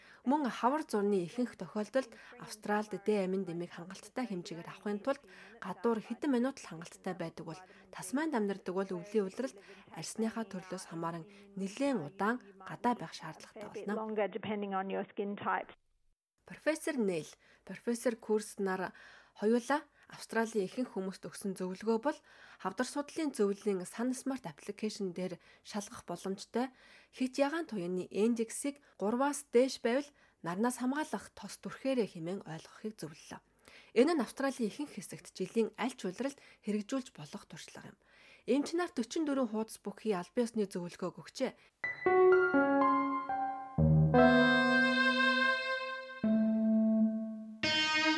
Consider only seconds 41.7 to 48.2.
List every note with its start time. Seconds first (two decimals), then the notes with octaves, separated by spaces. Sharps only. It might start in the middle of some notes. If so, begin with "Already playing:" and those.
41.84 B6
42.06 F#4
42.32 F6
42.54 C#4
42.81 C6
43.29 G5
43.78 D#2
44.14 B3 C5 E5
46.24 A3
47.64 D#4